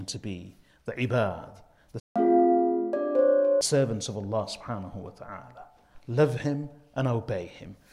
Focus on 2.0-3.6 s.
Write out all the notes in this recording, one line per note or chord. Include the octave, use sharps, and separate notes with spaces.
A3 C4 F4 G#4 F5
D4 G4 D5
C5
C#5
C5